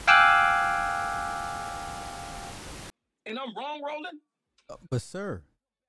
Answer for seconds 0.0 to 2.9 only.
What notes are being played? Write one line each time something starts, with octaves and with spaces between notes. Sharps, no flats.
F5 G5 G#5 D6 E6 F#6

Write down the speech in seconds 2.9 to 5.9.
And I'm wrong, Roland? Uh, but sir,